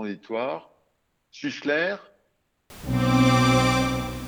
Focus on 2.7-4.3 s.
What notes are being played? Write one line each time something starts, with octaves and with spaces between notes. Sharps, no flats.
B1 B2 C4 D6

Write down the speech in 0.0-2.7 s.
auditoire, suis-je clair?